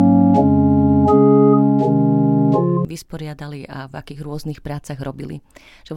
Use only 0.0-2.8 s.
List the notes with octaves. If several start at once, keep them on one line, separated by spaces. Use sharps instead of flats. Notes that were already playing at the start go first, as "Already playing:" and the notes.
Already playing: G#2 F#3 A#3 C#4
F2 C#3 G#3 C#4
C#3 G#3 C#4 G#4
C3 D#3 G#3 C#4
C#3 F3 F4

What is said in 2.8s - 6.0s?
vysporiadali a v akých rôznych prácach robili. Že